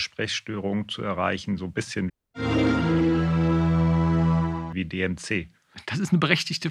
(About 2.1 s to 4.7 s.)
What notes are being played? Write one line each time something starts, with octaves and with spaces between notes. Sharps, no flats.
D#2 A2 D#3 C4 A#4 F5
E2 E3 E4